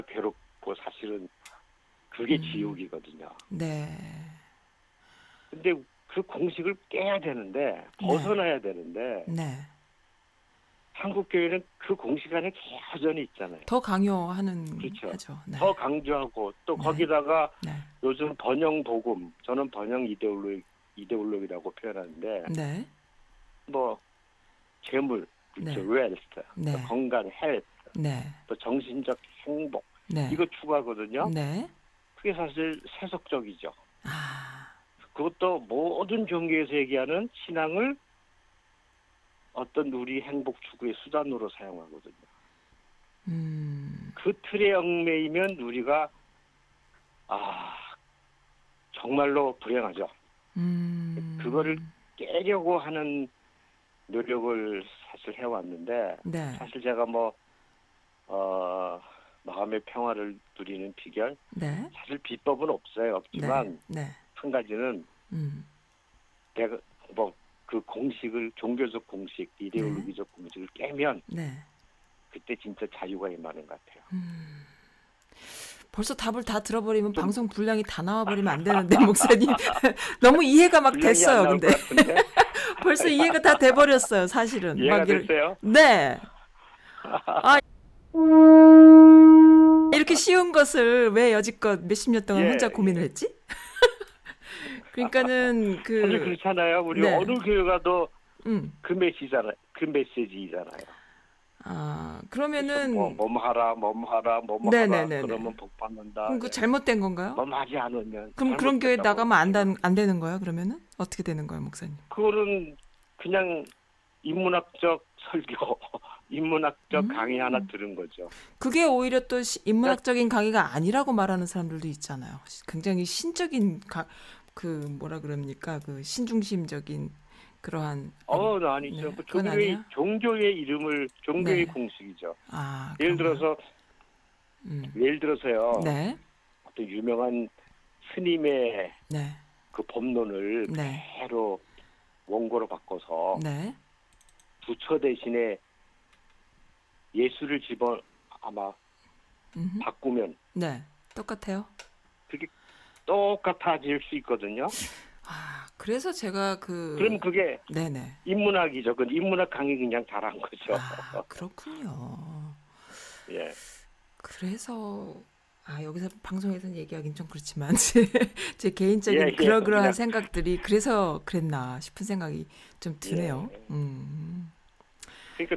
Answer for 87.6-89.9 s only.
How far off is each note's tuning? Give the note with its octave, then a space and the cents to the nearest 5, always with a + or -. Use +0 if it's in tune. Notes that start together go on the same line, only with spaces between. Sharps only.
D#4 +30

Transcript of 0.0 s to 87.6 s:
괴롭고 사실은 그게 음. 지옥이거든요. 네. 근데 그 공식을 깨야 되는데 벗어나야 되는데 네. 한국 교회는 그 공식 안에 여전히 있잖아요. 더 강요하는 그렇죠. 네. 더 강조하고 또 네. 거기다가 네. 요즘 번영 복음 저는 번영 이데올로기 이데올로기라고 표현하는데 네. 뭐 재물, 네. 그렇죠, 웰스, 네. 또 건강, 헬스, 네. 또 정신적 행복 네. 이거 추구하거든요. 네. 그게 사실 세속적이죠. 아. 그것도 모든 종교에서 얘기하는 신앙을 어떤 우리 행복 추구의 수단으로 사용하거든요. 음. 그 틀에 얽매이면 우리가 아 정말로 불행하죠. 음. 그거를 깨려고 하는 노력을 사실 해왔는데 네. 사실 제가 뭐 어, 마음의 평화를 누리는 비결 네. 사실 비법은 없어요. 없지만 네. 네. 한 가지는 음. 내가 뭐그 공식을 종교적 공식, 이데올로기적 공식을 깨면 네. 그때 진짜 자유가 임하는 것 같아요. 음. 벌써 답을 다 들어버리면 방송 분량이 다 나와버리면 안 되는데 목사님 너무 이해가 막 됐어요. 근데 벌써 이해가 다 돼버렸어요. 사실은 이해가 막 이럴- 됐어요? 네. 아